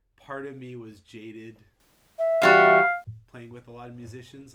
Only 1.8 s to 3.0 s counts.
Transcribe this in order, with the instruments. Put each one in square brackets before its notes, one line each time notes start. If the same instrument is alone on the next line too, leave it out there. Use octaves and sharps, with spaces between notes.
[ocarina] E5
[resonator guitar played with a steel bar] E2 G3 F#4 [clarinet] F5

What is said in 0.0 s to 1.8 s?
part of me was jaded